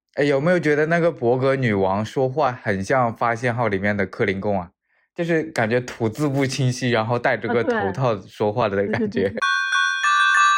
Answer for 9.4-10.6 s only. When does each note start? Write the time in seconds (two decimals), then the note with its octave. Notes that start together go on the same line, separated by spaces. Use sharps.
9.42 C#6 F#6 G6
9.72 C#6 F#6 G6
10.04 D6 G6 A6
10.20 G6
10.34 D6 G6 A6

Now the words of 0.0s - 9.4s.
哎，有没有觉得那个伯格女王说话很像《发现号》里面的克林贡啊？就是感觉吐字不清晰，然后戴着个头套说话的感觉。